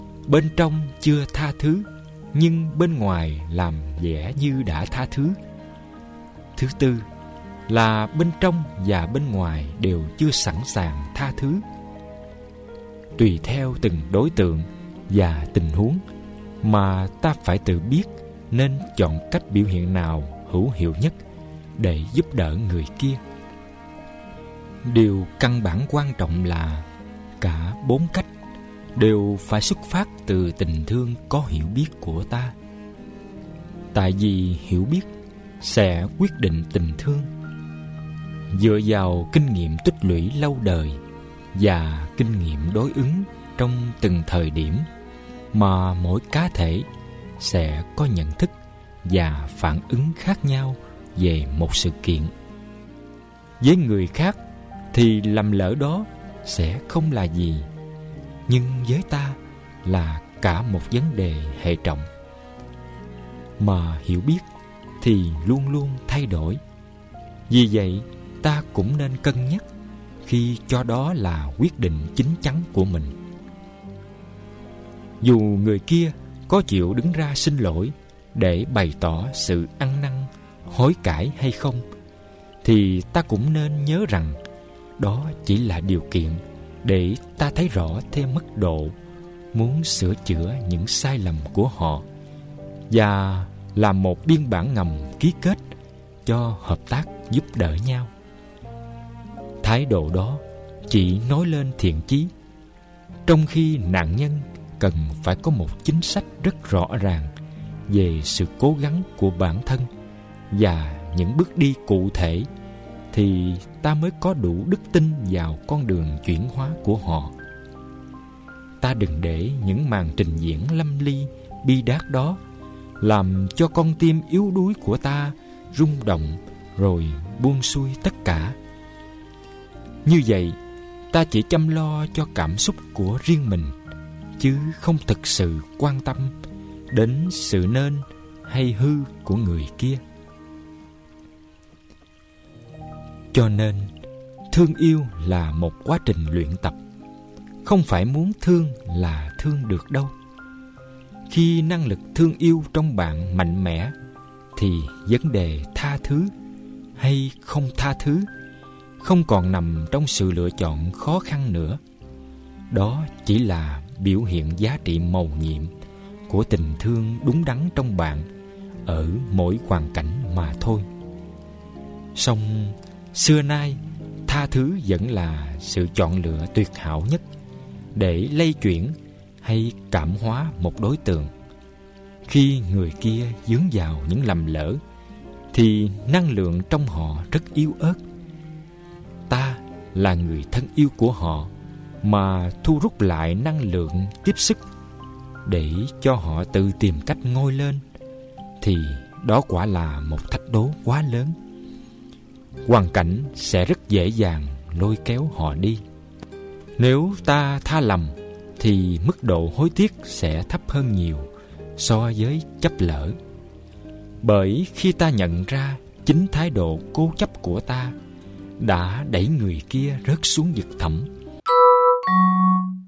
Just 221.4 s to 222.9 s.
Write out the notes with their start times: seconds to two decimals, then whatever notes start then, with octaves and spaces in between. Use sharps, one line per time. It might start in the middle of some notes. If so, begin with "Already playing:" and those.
221.46 B4 B5 D6 E6
222.03 F#3 C#6